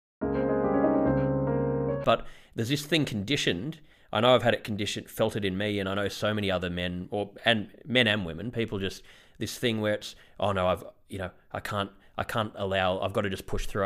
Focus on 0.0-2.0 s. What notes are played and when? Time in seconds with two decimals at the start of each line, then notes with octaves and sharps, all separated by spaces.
0.21 C#2 C#3 G#3 A#3 A#4
0.35 C4 C5
0.49 G#3 G#4
0.64 G3 G4
0.74 C#4 C#5
0.84 D#4 D#5
0.95 C#4 C#5
1.05 C#2 C#3 G3 C4 C5
1.47 A#3 A#4
1.88 C#5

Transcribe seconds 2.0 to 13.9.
But there's this thing conditioned. I know I've had it conditioned, felt it in me, and I know so many other men, or and men and women, people just this thing where it's, oh no, I've, you know, I can't, I can't allow, I've got to just push through.